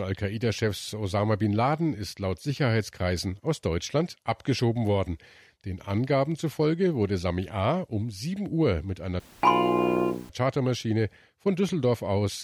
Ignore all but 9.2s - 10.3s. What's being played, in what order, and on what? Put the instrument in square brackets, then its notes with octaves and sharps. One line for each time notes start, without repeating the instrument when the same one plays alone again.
[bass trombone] B1 [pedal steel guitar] F4 [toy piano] G#5 B5 C6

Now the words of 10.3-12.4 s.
Chartermaschine von Düsseldorf aus